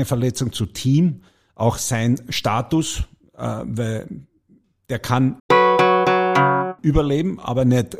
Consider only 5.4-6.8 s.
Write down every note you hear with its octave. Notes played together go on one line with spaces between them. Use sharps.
F#3 B4
F#3
F#3
C#3